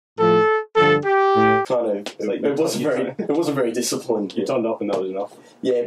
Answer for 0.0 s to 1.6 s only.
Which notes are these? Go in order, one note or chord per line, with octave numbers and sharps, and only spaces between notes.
A2 F3 A4
G2 D3 F3 A4
G4
A2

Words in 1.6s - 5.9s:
kind of it, like it wasn't very it wasn't very disciplined. You turned up and that was enough. Yeah,